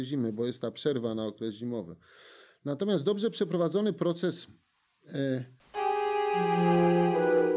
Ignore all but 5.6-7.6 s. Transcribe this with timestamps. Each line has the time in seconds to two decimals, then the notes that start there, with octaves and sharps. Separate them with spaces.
5.74 G4 G#4
6.35 F3
7.14 D#4 F#4 A#4 B4